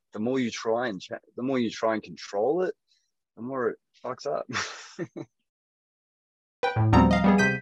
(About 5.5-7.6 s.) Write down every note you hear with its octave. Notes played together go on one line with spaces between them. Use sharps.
B4 G5
A2
D2 F3 G3 B3 C4 A#5
D#5 F5
G3 B3 G#4
C3 G6 B6 D#7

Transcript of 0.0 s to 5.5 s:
The more you try and cha- the more you try and control it, the more it fucks up.